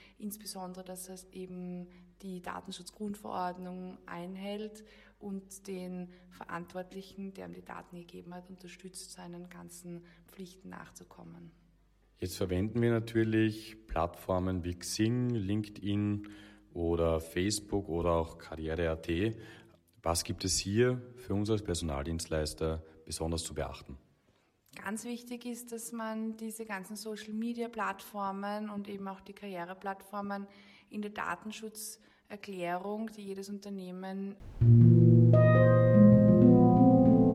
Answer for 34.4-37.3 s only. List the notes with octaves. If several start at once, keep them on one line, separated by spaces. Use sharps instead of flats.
A#2
E3
D#5
C5
G#3
B2
F3
B3
C4
A3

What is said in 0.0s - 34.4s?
insbesondere, dass es eben die Datenschutzgrundverordnung einhält und den Verantwortlichen, der ihm die Daten gegeben hat, unterstützt, seinen ganzen Pflichten nachzukommen. Jetzt verwenden wir natürlich Plattformen wie Xing, LinkedIn oder Facebook oder auch Karriere.at. Was gibt es hier für uns als Personaldienstleister besonders zu beachten? Ganz wichtig ist, dass man diese ganzen Social-Media-Plattformen und eben auch die Karriereplattformen in der Datenschutzerklärung, die jedes Unternehmen